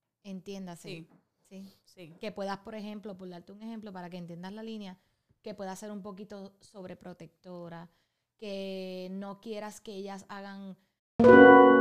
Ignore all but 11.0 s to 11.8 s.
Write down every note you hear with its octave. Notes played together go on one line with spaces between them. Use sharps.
A#3 C#4 F#4 B4